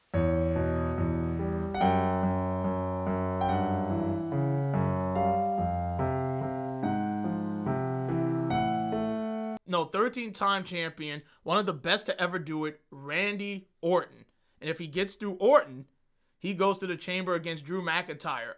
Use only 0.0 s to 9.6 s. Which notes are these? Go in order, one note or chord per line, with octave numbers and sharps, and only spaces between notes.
E2 C#5
B2
E2
G3
F#5
F#2 G5
F#2
F#2
F#2
G5
G2 F#5
E3
C#3
F#2
G3 F5
F2
C3
C3
G#2 F#5
F3
C3
E3
A2 F#5
A3